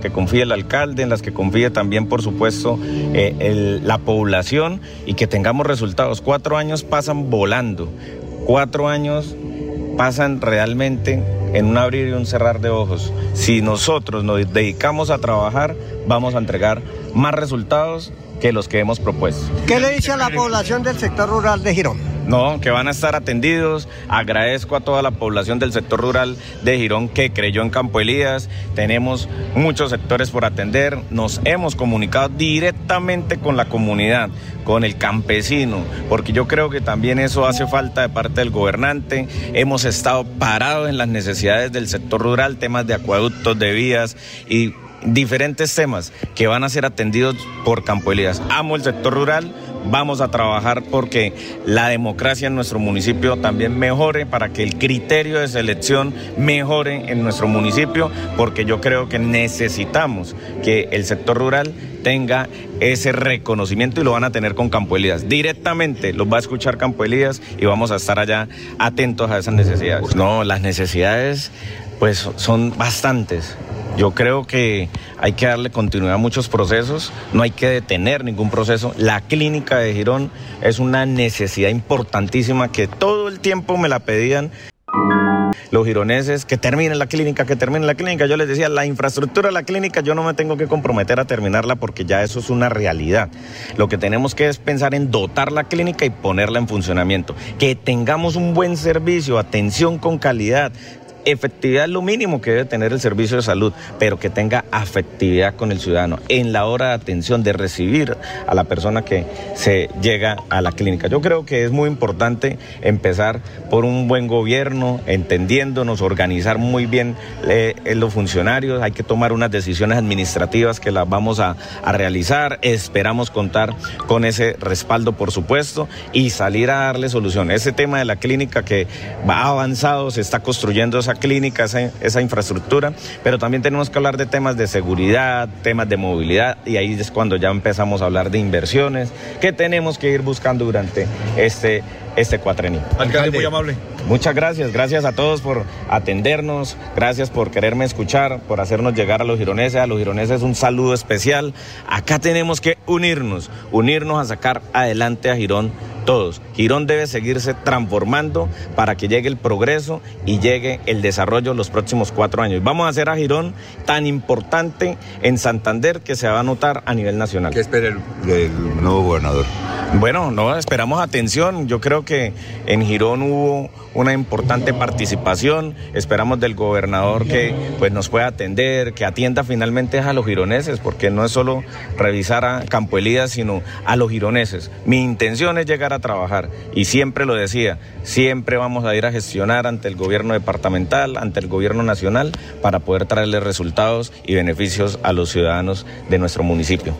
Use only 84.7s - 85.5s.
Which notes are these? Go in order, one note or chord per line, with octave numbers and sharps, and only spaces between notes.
D#6
G2 D#3 G#3 B5 D6
F6 G#6
G5 B5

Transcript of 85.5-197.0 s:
los gironeses, que termine la clínica, que termine la clínica. Yo les decía, la infraestructura de la clínica yo no me tengo que comprometer a terminarla porque ya eso es una realidad. Lo que tenemos que es pensar en dotar la clínica y ponerla en funcionamiento. Que tengamos un buen servicio, atención con calidad, efectividad es lo mínimo que debe tener el servicio de salud, pero que tenga afectividad con el ciudadano en la hora de atención, de recibir a la persona que se llega a la clínica. Yo creo que es muy importante empezar por un buen gobierno, entendiéndonos, organizar muy bien eh, los funcionarios, hay que tomar unas decisiones administrativas que las vamos a, a realizar, esperamos contar con ese respaldo, por supuesto, y salir a darle solución. Ese tema de la clínica que va avanzado, se está construyendo esa clínica, esa, infraestructura, pero también tenemos que hablar de temas de seguridad, temas de movilidad, y ahí es cuando ya empezamos a hablar de inversiones que tenemos que ir buscando durante este, este cuatrenio. Alcalde, muy amable. Muchas gracias, gracias a todos por atendernos, gracias por quererme escuchar, por hacernos llegar a los gironeses, a los gironeses un saludo especial. Acá tenemos que unirnos, unirnos a sacar adelante a Girón todos. Girón debe seguirse transformando para que llegue el progreso y llegue el desarrollo los próximos cuatro años. Vamos a hacer a Girón tan importante en Santander que se va a notar a nivel nacional. ¿Qué espera el, el nuevo gobernador? Bueno, no, esperamos atención. Yo creo que en Girón hubo una importante participación. Esperamos del gobernador que pues, nos pueda atender, que atienda finalmente a los gironeses, porque no es solo revisar a Campo Elías, sino a los gironeses. Mi intención es llegar a trabajar y siempre lo decía, siempre vamos a ir a gestionar ante el gobierno departamental, ante el gobierno nacional, para poder traerle resultados y beneficios a los ciudadanos de nuestro municipio.